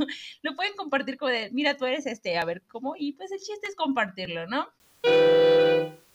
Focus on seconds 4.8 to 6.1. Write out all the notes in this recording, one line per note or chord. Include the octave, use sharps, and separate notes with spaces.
D#3 F3 G4 B4